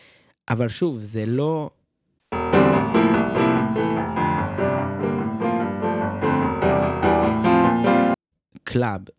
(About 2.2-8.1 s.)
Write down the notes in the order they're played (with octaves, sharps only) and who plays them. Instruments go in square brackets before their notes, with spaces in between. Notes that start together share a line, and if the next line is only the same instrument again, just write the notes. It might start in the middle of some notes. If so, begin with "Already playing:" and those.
[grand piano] E1
E2 D3 G3 C4
A1
A2 F3 A#3 E4
C2
C3 F3 A#3 E4
A2
E3 A3
F1
F2 D3
G1
F2 C3 G3 D4
G2
D3 G3 A#3
A2
F3 A#3 F4
G2
F3 A3 D4
G1
F2 D3 A3 C4
E1
E2 C3 G3 D4
E1
E2 E3 G3 D4
A2
F3 C4 F4
A#2
G3 C4 F4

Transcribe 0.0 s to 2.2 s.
אבל שוב, זה לא